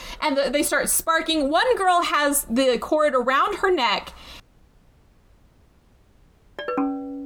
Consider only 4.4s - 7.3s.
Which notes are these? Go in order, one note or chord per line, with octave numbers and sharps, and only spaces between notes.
D5
B4
C#4